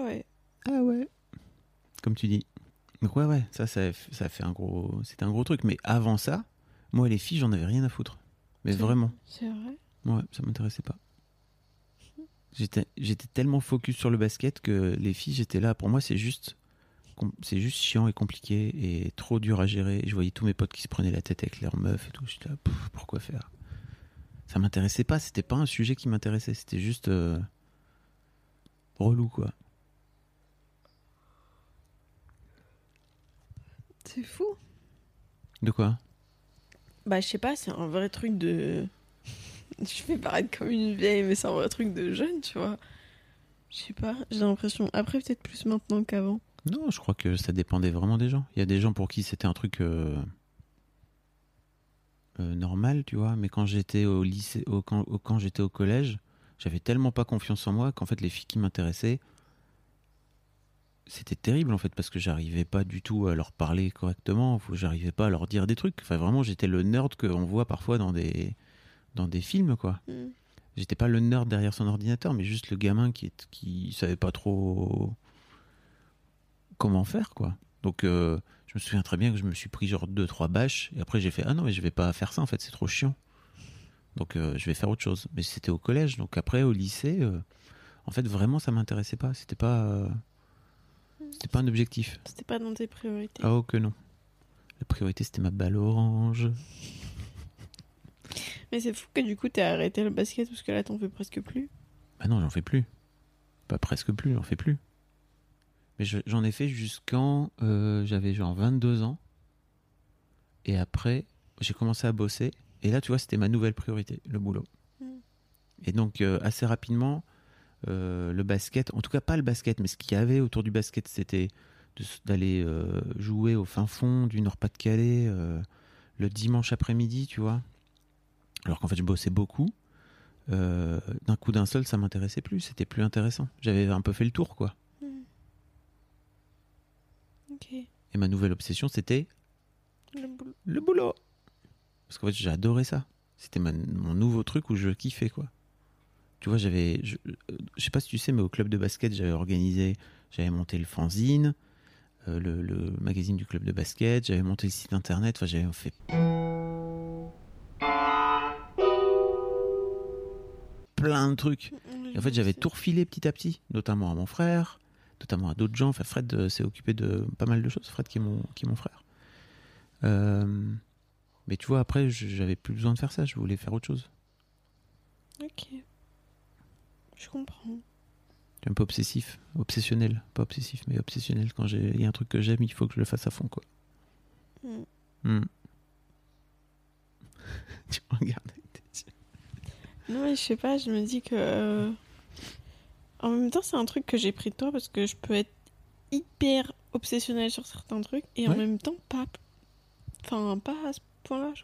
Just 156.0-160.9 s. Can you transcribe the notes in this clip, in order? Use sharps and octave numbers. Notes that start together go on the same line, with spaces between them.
E3 F#5
D3 C#4 F5 D6
B5 D#6
F#4 G4 B4 D#5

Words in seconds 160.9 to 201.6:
plein de trucs. Et en fait, j'avais tout refilé petit à petit, notamment à mon frère, notamment à d'autres gens. Enfin, Fred euh, s'est occupé de pas mal de choses. Fred, qui est mon, qui est mon frère. Euh, mais tu vois, après, j'avais plus besoin de faire ça. Je voulais faire autre chose. Ok. Je comprends un peu obsessif, obsessionnel, pas obsessif, mais obsessionnel. Quand il y a un truc que j'aime, il faut que je le fasse à fond, quoi. Mm. Mm. tu me regardes avec tes yeux. Non, mais je sais pas, je me dis que. Euh, en même temps, c'est un truc que j'ai pris de toi parce que je peux être hyper obsessionnel sur certains trucs et en même temps pas. Enfin, pas à ce point-là, je